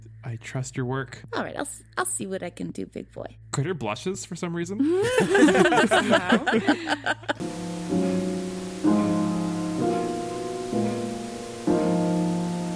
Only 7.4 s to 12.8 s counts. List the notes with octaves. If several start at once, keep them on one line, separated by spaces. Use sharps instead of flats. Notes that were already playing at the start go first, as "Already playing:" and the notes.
Already playing: G#2 F3 B3
G#2 F#3 C#4 F4
G#2 F3 G#3
B2 A#3 F4
A#2 G#3 B3 F4
G#2 F3 A#3 D#4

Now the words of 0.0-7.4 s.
I trust your work. All right, I'll I'll see what I can do, big boy. Crater blushes for some reason.